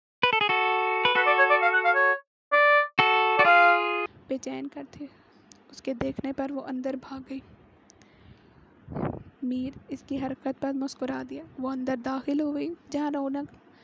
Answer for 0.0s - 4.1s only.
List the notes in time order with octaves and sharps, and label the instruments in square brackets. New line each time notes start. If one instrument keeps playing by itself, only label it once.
[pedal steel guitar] B4
A4
G#4
F#4 A4
B4
[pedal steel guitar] F#4 A4 [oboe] B4
[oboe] D5
C#5
D5
F5
F#5
F5
C#5
D5
[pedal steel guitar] F#4 A4
[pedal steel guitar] F#4 [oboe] D5
[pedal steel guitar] F4 G#4 [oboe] F5